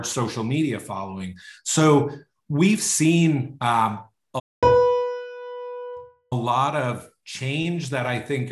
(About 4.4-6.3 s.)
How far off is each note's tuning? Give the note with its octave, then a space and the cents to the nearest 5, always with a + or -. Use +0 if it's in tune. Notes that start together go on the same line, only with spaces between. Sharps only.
B4 -10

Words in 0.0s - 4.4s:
social media following. So we've seen um, a